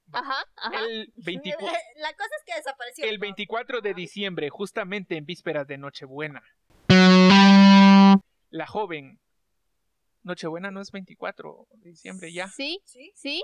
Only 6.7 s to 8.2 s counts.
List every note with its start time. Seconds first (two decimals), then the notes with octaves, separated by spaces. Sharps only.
6.90 F#3
7.30 G3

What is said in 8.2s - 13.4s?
la joven Nochebuena no es 24 de diciembre ya. Sí, Sí. sí.